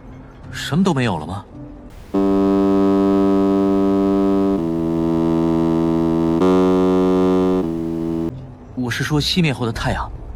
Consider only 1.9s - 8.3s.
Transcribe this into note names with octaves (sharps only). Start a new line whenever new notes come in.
G2
E2
F#2
E2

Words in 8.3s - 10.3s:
我是说熄灭后的太阳。